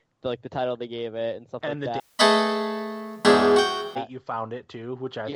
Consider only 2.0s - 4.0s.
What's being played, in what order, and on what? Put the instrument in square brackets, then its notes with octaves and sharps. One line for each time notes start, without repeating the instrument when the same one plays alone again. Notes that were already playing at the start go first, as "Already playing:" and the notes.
[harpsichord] A3 G#4 A4 B4 D#5 B5
E2 G#2 F#3 D4 G#4 E5
F#4 G5